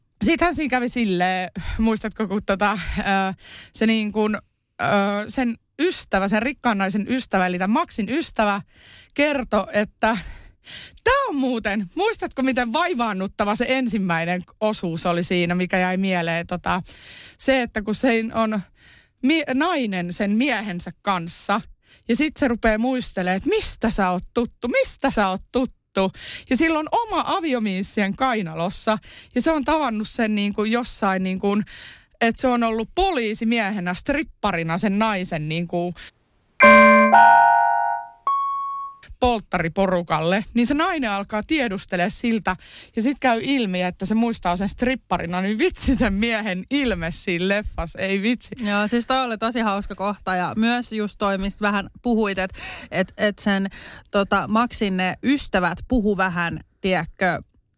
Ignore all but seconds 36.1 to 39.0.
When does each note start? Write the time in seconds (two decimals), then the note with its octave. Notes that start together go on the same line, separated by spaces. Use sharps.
36.60 A3 D5 C6 G6 C7 D7
37.12 F5 G5 G#5 A#5 F#6
38.27 C#6